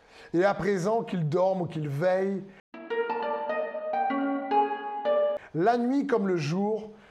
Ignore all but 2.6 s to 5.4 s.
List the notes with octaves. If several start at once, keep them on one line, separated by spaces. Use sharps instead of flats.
E4
A#4
A5
D5
D#5
G5
C#4
G#4
D5